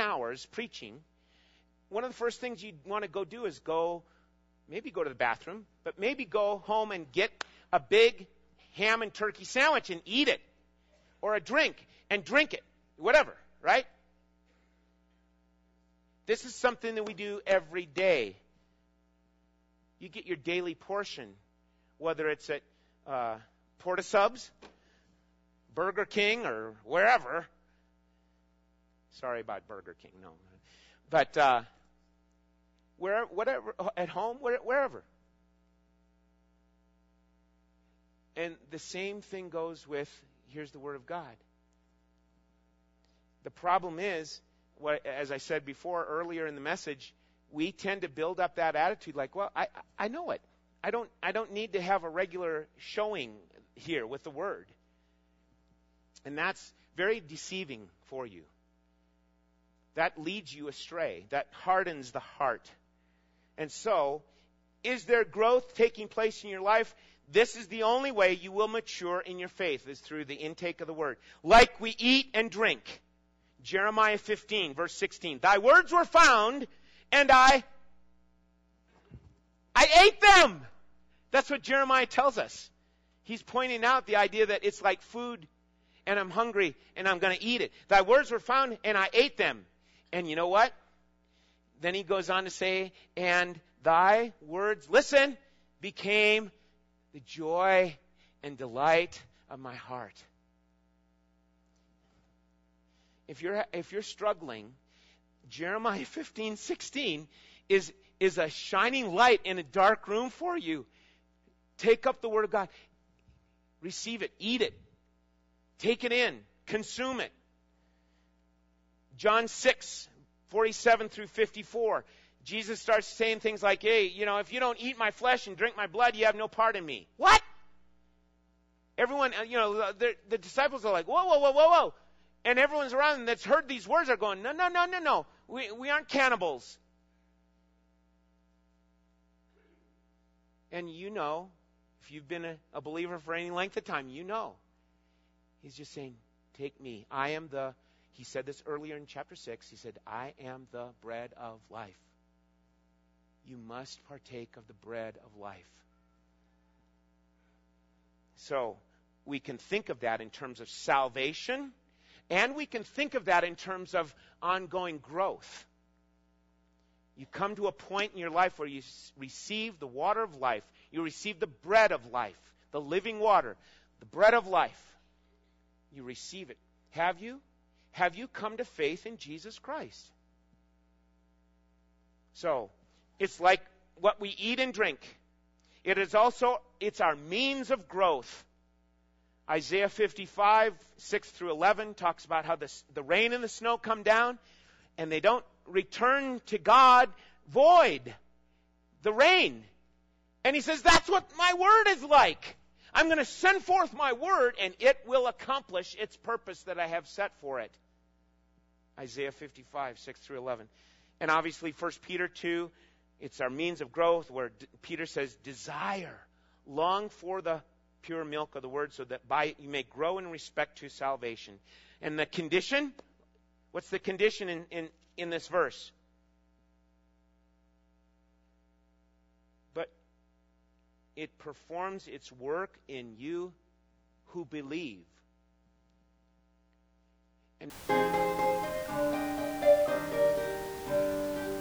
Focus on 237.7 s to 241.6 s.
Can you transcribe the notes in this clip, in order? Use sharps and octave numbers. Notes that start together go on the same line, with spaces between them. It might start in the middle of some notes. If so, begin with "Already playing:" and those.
F3 C4 D#4 G#4 C5
G#4 C5
G#4 C5
C5 D#5
D3 G#3 D4
D#5 G5
D#5 G5
D5 F5
D#3 G3 D4 C5 D#5
A#4 D5
G4 A#4
D3 G3 D4
G4